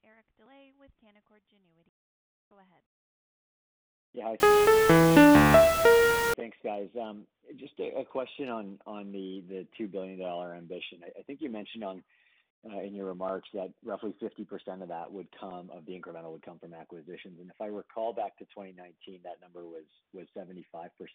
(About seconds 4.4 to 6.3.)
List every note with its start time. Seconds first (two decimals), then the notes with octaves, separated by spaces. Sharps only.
4.43 G#4
4.67 A4
4.89 E3
5.17 D4
5.35 D2
5.54 E5
5.85 A#4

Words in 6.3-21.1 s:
Thanks, guys. Just a question on the 2 billion dollar ambition. I think you mentioned on uh in your remarks that roughly 50% of that would come of the incremental would come from acquisitions. And if I recall back to 2019, that number was 75%.